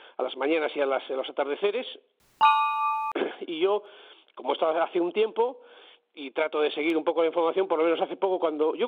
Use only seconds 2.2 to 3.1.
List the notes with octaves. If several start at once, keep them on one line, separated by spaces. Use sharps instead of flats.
A5 D6 D#7